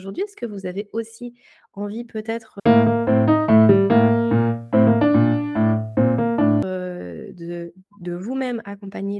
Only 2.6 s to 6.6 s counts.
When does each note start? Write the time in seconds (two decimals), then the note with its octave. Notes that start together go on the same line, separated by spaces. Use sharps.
2.65 A2 A#3
2.86 A#3
3.07 A2 C4
3.27 D#4
3.48 A2 A3
3.69 G3
3.90 A2 A#3
4.31 A#2
4.73 A2 C4
4.87 A#3
5.01 D4
5.14 A#2
5.55 A2
5.97 A#2 C4
6.18 A#3
6.38 A2 D4